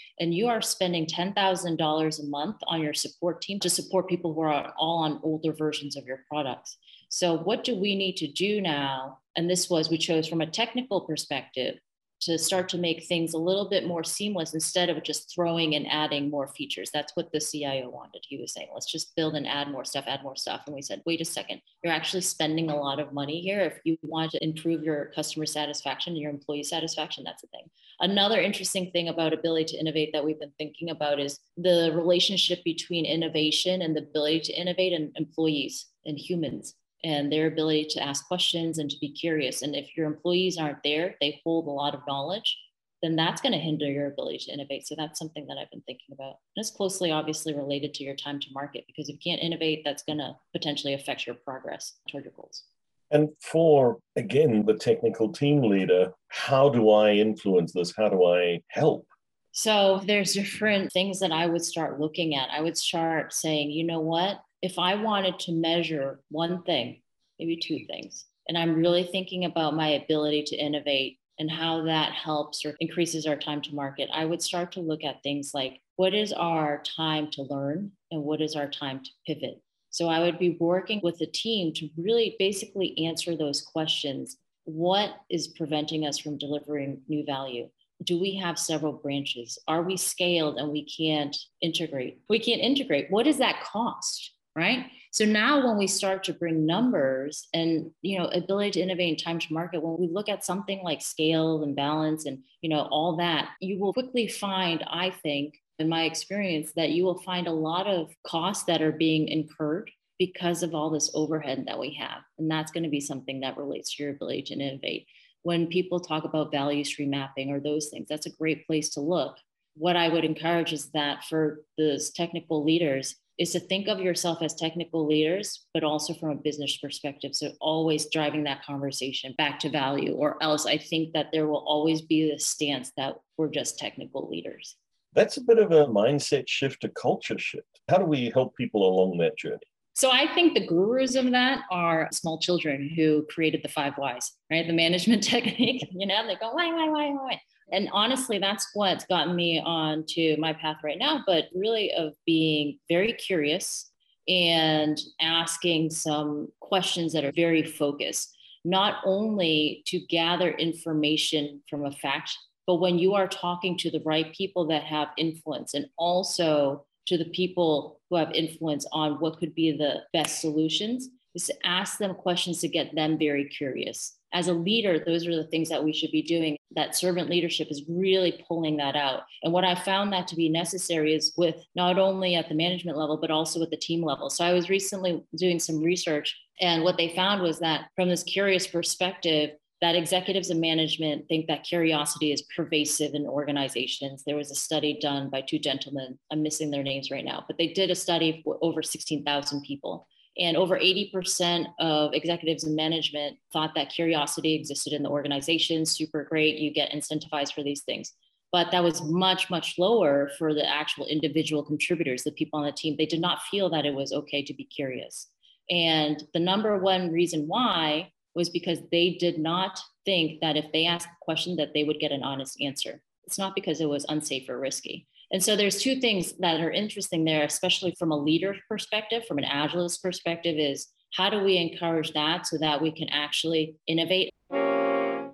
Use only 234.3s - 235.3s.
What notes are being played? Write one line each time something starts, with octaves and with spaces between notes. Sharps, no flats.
C3 F3 A#3 C#4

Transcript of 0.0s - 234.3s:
And you are spending $10,000 a month on your support team to support people who are all on older versions of your products. So, what do we need to do now? And this was, we chose from a technical perspective to start to make things a little bit more seamless instead of just throwing and adding more features. That's what the CIO wanted. He was saying, let's just build and add more stuff, add more stuff. And we said, wait a second, you're actually spending a lot of money here. If you want to improve your customer satisfaction, and your employee satisfaction, that's the thing. Another interesting thing about ability to innovate that we've been thinking about is the relationship between innovation and the ability to innovate and employees and humans and their ability to ask questions and to be curious. And if your employees aren't there, they hold a lot of knowledge, then that's going to hinder your ability to innovate. So that's something that I've been thinking about. And it's closely, obviously, related to your time to market because if you can't innovate, that's going to potentially affect your progress toward your goals. And for, again, the technical team leader, how do I influence this? How do I help? So there's different things that I would start looking at. I would start saying, you know what? If I wanted to measure one thing, maybe two things, and I'm really thinking about my ability to innovate and how that helps or increases our time to market, I would start to look at things like what is our time to learn and what is our time to pivot. So I would be working with the team to really basically answer those questions. What is preventing us from delivering new value? Do we have several branches? Are we scaled and we can't integrate? We can't integrate. What does that cost? Right? So now when we start to bring numbers and you know ability to innovate and time to market when we look at something like scale and balance and you know all that you will quickly find i think in my experience that you will find a lot of costs that are being incurred because of all this overhead that we have. And that's going to be something that relates to your ability to innovate. When people talk about value stream mapping or those things that's a great place to look. What i would encourage is that for those technical leaders is to think of yourself as technical leaders, but also from a business perspective. So always driving that conversation back to value, or else I think that there will always be the stance that we're just technical leaders. That's a bit of a mindset shift, a culture shift. How do we help people along that journey? So I think the gurus of that are small children who created the five whys, right? The management technique, you know, they go, why, why, why, why? And honestly, that's what's gotten me on to my path right now, but really of being very curious and asking some questions that are very focused, not only to gather information from a fact, but when you are talking to the right people that have influence and also to the people who have influence on what could be the best solutions, is to ask them questions to get them very curious as a leader, those are the things that we should be doing. That servant leadership is really pulling that out. And what I found that to be necessary is with not only at the management level, but also at the team level. So I was recently doing some research, and what they found was that from this curious perspective, that executives and management think that curiosity is pervasive in organizations. There was a study done by two gentlemen. I'm missing their names right now, but they did a study for over 16,000 people. And over 80% of executives and management thought that curiosity existed in the organization. Super great. You get incentivized for these things. But that was much, much lower for the actual individual contributors, the people on the team. They did not feel that it was okay to be curious. And the number one reason why was because they did not think that if they asked a question that they would get an honest answer. It's not because it was unsafe or risky. And so there's two things that are interesting there, especially from a leader perspective, from an agilist perspective, is how do we encourage that so that we can actually innovate